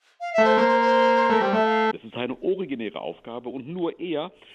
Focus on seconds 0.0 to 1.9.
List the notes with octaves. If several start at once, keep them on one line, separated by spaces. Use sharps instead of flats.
F5
E5
A3
C5
A#3 C5
C5
C5
A3 A#4
G3 C5
A3 E5
F5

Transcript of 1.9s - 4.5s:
Das ist eine originäre Aufgabe und nur er